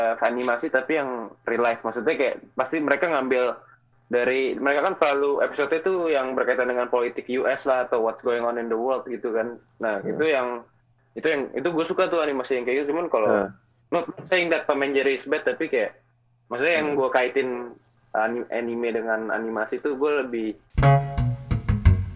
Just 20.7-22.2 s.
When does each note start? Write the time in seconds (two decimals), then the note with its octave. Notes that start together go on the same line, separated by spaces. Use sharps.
20.78 B2
20.82 C#3
21.18 B2
21.51 A2
21.68 G#2
21.85 F#2